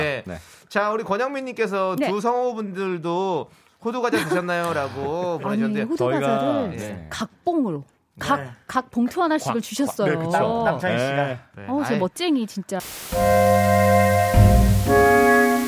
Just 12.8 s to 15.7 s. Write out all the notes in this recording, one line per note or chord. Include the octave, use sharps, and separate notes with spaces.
G2 C5 D#5 F5
A#1 G2
B3 C#4 E4 G#4 F5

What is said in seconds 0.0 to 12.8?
네. 네. 자, 우리 권영민님께서 네. 두 성우분들도 호두 과자 드셨나요? 라고 아니 보내주셨는데. 호두 과자를 네. 각봉으로 각 각 봉투 하나씩을 주셨어요. 네, 그쵸. 남창희 씨가 네. 어, 저 멋쟁이 진짜.